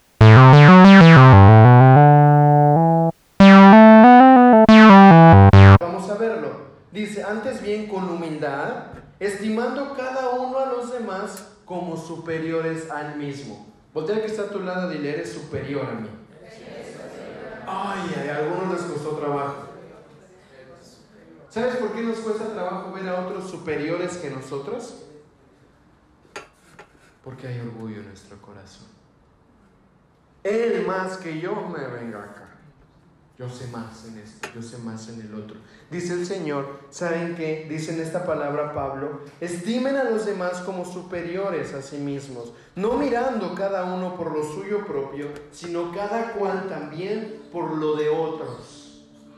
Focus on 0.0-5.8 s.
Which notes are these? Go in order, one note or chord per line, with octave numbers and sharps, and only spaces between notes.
A2
C3
D3
F#3
G3
E3
C3
G2
A2
B2
C3
D3
E3
G3
A3
B3
C4
B3
A3
A3
G3
E3
G2
G2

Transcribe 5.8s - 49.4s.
Vamos a verlo. Dice, antes bien con humildad, estimando cada uno a los demás como superiores al mismo. Voltea que está a tu lado dile, eres superior a mí. Ay, a algunos les costó trabajo. ¿Sabes por qué nos cuesta trabajo ver a otros superiores que nosotros? Porque hay orgullo en nuestro corazón. Él más que yo me venga acá. Yo sé más en esto, yo sé más en el otro. Dice el Señor, ¿saben qué? Dice en esta palabra Pablo, estimen a los demás como superiores a sí mismos, no mirando cada uno por lo suyo propio, sino cada cual también por lo de otros.